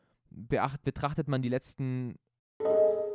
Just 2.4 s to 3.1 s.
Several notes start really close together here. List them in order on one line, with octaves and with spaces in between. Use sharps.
A4 D#5 G#4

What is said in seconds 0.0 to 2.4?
beacht, betrachtet man die letzten